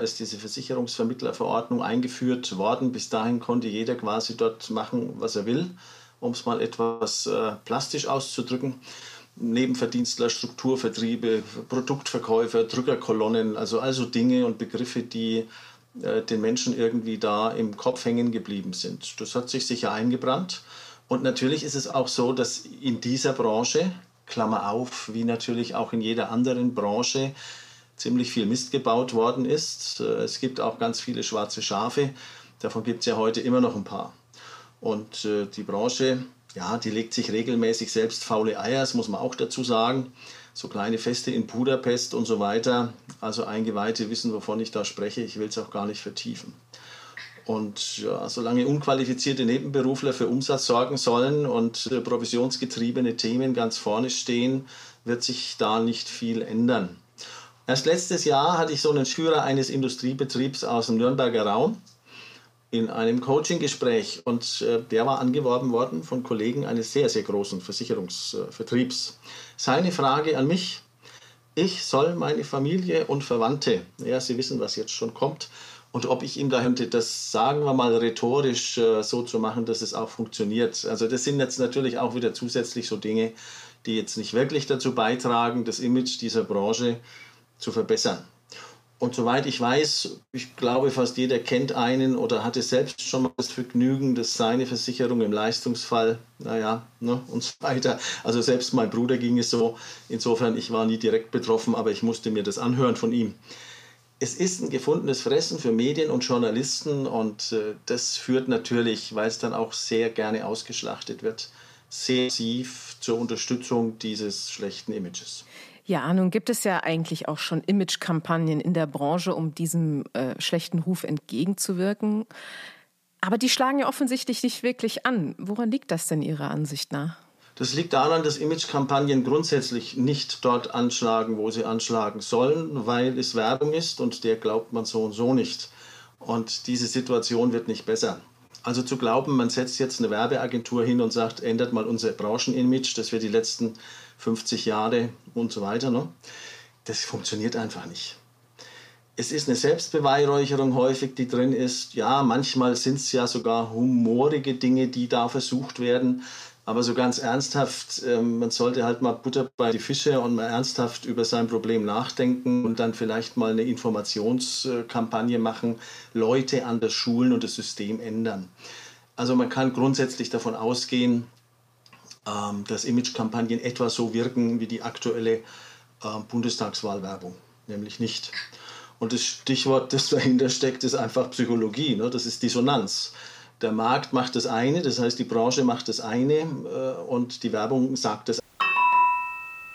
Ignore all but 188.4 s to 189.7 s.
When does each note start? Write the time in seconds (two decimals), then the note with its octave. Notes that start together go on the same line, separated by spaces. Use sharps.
188.60 C#6 E6 A#6 E7
188.76 B5
188.92 B5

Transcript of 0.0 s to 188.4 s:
ist diese Versicherungsvermittlerverordnung eingeführt worden. Bis dahin konnte jeder quasi dort machen, was er will, um es mal etwas äh, plastisch auszudrücken. Nebenverdienstler, Strukturvertriebe, Produktverkäufer, Drückerkolonnen, also also Dinge und Begriffe, die äh, den Menschen irgendwie da im Kopf hängen geblieben sind. Das hat sich sicher eingebrannt. Und natürlich ist es auch so, dass in dieser Branche, Klammer auf, wie natürlich auch in jeder anderen Branche, ziemlich viel Mist gebaut worden ist. Äh, es gibt auch ganz viele schwarze Schafe. Davon gibt es ja heute immer noch ein paar. Und äh, die Branche, ja, die legt sich regelmäßig selbst faule Eier, das muss man auch dazu sagen so kleine Feste in Budapest und so weiter. Also Eingeweihte wissen, wovon ich da spreche. Ich will es auch gar nicht vertiefen. Und ja, solange unqualifizierte Nebenberufler für Umsatz sorgen sollen und äh, provisionsgetriebene Themen ganz vorne stehen, wird sich da nicht viel ändern. Erst letztes Jahr hatte ich so einen Führer eines Industriebetriebs aus dem Nürnberger Raum in einem Coaching-Gespräch und äh, der war angeworben worden von Kollegen eines sehr, sehr großen Versicherungsvertriebs. Seine Frage an mich, ich soll meine Familie und Verwandte, ja, Sie wissen, was jetzt schon kommt, und ob ich ihm da könnte, das sagen wir mal rhetorisch äh, so zu machen, dass es auch funktioniert. Also das sind jetzt natürlich auch wieder zusätzlich so Dinge, die jetzt nicht wirklich dazu beitragen, das Image dieser Branche zu verbessern. Und soweit ich weiß, ich glaube, fast jeder kennt einen oder hatte selbst schon mal das Vergnügen, dass seine Versicherung im Leistungsfall, naja, ne, und so weiter. Also selbst mein Bruder ging es so. Insofern, ich war nie direkt betroffen, aber ich musste mir das anhören von ihm. Es ist ein gefundenes Fressen für Medien und Journalisten und äh, das führt natürlich, weil es dann auch sehr gerne ausgeschlachtet wird, sehr massiv zur Unterstützung dieses schlechten Images. Ja, nun gibt es ja eigentlich auch schon Imagekampagnen in der Branche, um diesem äh, schlechten Ruf entgegenzuwirken. Aber die schlagen ja offensichtlich nicht wirklich an. Woran liegt das denn Ihrer Ansicht nach? Das liegt daran, dass Imagekampagnen grundsätzlich nicht dort anschlagen, wo sie anschlagen sollen, weil es Werbung ist und der glaubt man so und so nicht. Und diese Situation wird nicht besser. Also zu glauben, man setzt jetzt eine Werbeagentur hin und sagt, ändert mal unser Branchenimage, das wir die letzten 50 Jahre und so weiter, ne? das funktioniert einfach nicht. Es ist eine Selbstbeweihräucherung häufig, die drin ist. Ja, manchmal sind es ja sogar humorige Dinge, die da versucht werden. Aber so ganz ernsthaft, ähm, man sollte halt mal Butter bei die Fische und mal ernsthaft über sein Problem nachdenken und dann vielleicht mal eine Informationskampagne machen, Leute an der Schulen und das System ändern. Also man kann grundsätzlich davon ausgehen, ähm, dass Imagekampagnen etwa so wirken wie die aktuelle äh, Bundestagswahlwerbung, nämlich nicht. Und das Stichwort, das dahinter steckt, ist einfach Psychologie. Ne? Das ist Dissonanz. Der Markt macht das eine, das heißt die Branche macht das eine äh, und die Werbung sagt das